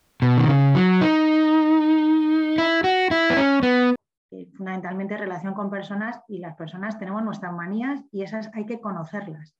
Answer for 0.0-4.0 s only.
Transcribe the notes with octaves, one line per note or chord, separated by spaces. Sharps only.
B2
D#3
C#3
F#3
D#4
E4
F#4
E4
B3
C#4
B3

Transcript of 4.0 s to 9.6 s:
eh, fundamentalmente relación con personas y las personas tenemos nuestras manías y esas hay que conocerlas.